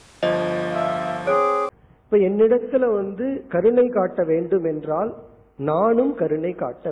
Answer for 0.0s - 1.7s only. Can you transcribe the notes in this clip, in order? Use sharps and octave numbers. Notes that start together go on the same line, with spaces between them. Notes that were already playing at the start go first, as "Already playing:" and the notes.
G1 F3 D#5
E5 F5
C4 G#4 C#5 D6